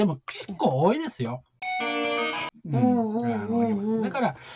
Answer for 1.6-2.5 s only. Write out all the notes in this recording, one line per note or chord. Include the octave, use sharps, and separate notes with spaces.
F#5
A#3 D4
D4
D#4
E4 A#4 G#5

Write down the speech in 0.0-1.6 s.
でも結構多いですよ。